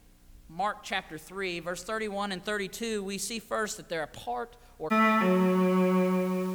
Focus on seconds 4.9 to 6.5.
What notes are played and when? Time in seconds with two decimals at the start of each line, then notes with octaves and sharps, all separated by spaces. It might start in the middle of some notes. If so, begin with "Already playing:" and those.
Already playing: A3
5.21 F#3